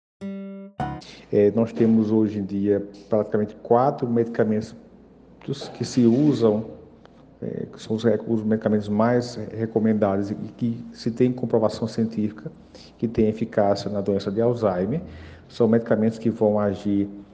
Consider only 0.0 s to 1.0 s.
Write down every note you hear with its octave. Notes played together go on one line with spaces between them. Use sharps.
G3
C#2 F3 D#4 F#5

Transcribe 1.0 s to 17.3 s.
É, nós temos hoje em dia praticamente quatro medicamentos que se usam, é, que são os, os medicamentos mais recomendados e que se tem comprovação científica que tem eficácia na doença de Alzheimer, são medicamentos que vão agir